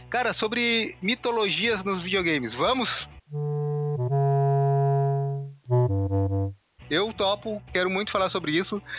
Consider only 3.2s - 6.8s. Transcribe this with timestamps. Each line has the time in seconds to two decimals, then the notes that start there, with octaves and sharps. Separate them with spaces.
3.29 D3
3.97 B2
4.09 C#3
5.68 B2
5.88 G2
6.08 G2
6.28 G2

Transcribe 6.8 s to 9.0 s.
Eu topo, quero muito falar sobre isso.